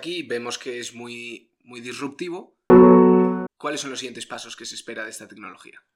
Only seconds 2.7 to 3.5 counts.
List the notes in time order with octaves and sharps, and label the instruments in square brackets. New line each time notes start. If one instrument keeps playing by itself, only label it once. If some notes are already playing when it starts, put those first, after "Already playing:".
Already playing: [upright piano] F#3 B3 F#4 A4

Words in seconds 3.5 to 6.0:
¿Cuáles son los siguientes pasos que se espera de esta tecnología?